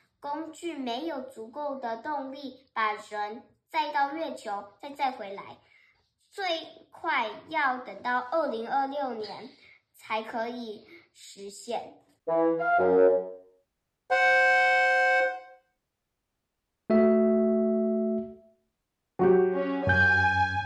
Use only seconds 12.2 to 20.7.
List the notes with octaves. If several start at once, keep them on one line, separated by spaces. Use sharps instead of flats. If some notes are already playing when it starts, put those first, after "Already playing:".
E3
F5
F#2
C5 F#5
A3 F#4 E5
F#3 F#4 G4
C#4
F#2 G#5 G6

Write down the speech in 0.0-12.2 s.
工具没有足够的动力把人载到月球，再载回来，最快要等到二零二六年才可以实现。